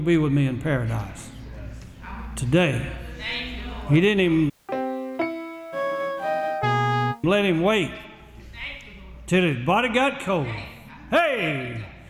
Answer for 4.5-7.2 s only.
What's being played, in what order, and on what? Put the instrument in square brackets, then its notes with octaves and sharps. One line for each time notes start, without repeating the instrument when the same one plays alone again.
[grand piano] C4 G4
E4 C#7
[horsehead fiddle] C#5
D#5 G5
[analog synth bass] B2 [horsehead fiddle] A#3 [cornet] G#4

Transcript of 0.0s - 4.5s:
be with me in paradise. Today. He didn't even